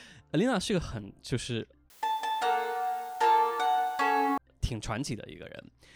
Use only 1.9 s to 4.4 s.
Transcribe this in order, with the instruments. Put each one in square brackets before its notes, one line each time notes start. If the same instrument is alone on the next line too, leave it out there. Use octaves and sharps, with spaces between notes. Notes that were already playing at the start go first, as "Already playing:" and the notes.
[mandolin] A5
A5
A#3 F4 A4 F#5
A#3 F4 A4 A5
F#5
C#4 A4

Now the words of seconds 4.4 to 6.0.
挺传奇的一个人，